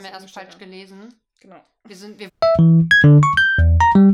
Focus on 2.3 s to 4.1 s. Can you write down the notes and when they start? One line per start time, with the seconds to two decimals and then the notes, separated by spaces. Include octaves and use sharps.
2.42 E5
2.59 E3
2.91 G#6
3.04 D3
3.23 C#6
3.37 G6
3.58 E2
3.81 A#5
3.95 G3